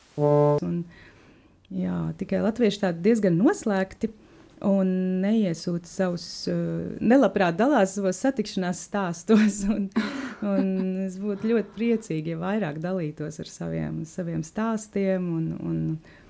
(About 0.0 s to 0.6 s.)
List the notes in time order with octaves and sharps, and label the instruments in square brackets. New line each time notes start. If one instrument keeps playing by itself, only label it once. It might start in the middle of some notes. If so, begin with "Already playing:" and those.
[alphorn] D3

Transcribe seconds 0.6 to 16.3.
Un, uh, Jā, tikai latvieši tādi diezgan noslēgti un neiesūta savus, uh, nelabprāt dalās savos satikšanās stāstos. Un, un es būtu ļoti priecīgi, ja vairāk dalītos ar saviem, saviem stāstiem. Un, un,